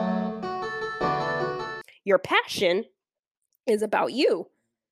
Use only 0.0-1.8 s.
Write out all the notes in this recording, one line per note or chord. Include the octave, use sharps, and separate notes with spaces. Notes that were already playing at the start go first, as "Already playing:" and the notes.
Already playing: F#2 F#3 A3
F#4
A4
A4
E2 D3 B3 D4 F#4
A4
F#4
A4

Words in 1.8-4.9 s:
Your passion is about you,